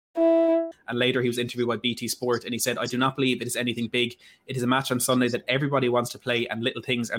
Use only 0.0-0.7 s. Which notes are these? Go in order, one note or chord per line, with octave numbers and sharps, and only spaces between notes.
E4